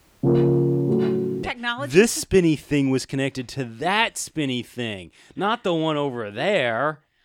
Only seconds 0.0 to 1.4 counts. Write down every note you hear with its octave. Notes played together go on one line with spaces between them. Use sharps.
C#3 F3 A#3
A2 F#3 A3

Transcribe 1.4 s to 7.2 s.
technology? This spinny thing was connected to that spinny thing, not the one over there.